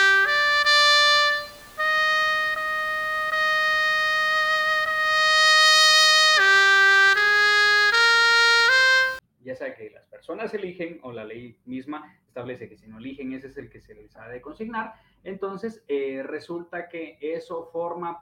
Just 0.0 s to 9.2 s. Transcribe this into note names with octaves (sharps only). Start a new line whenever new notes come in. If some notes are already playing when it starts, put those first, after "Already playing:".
Already playing: G4
D5
D5
D#5
D#5
D#5
D#5
G4
G#4
A#4
C5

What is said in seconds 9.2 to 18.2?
ya sea que las personas eligen o la ley misma establece que si no eligen, ese es el que se les ha de consignar, entonces eh, resulta que eso forma